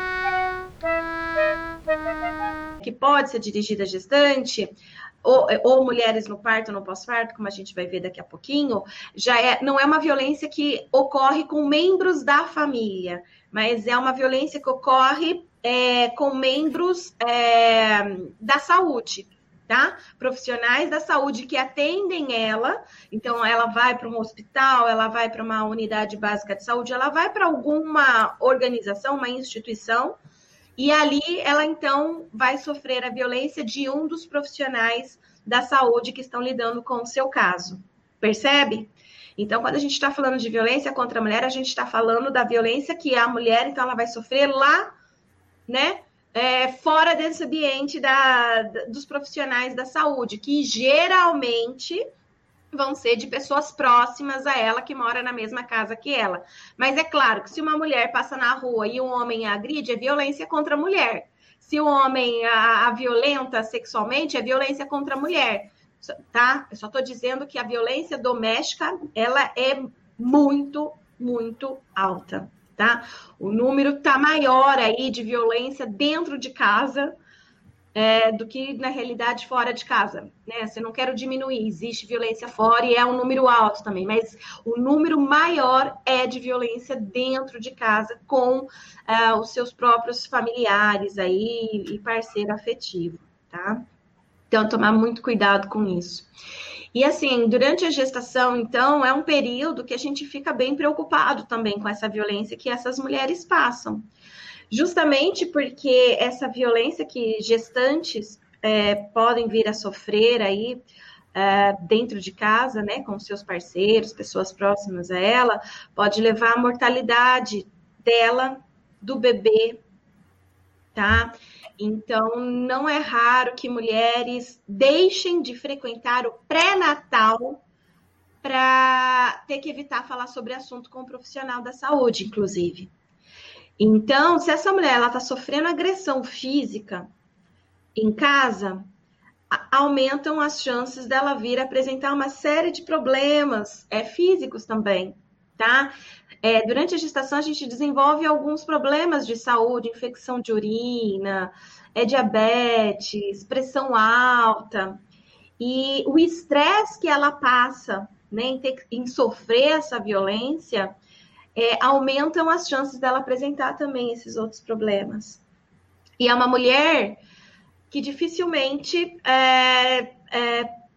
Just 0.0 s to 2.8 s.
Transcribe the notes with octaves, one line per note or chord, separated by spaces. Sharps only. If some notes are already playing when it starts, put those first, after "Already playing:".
Already playing: F#4
G5
F#5
E4 E5
D#5
D#4 D#5
E5
F5
G#5